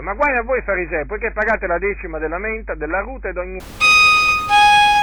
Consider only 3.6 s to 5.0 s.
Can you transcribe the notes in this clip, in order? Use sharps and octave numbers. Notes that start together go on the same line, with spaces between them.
D#6
G#5